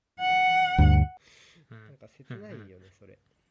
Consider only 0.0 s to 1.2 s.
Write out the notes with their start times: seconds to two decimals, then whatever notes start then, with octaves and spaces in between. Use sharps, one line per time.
0.21 F#5
0.78 D2 G2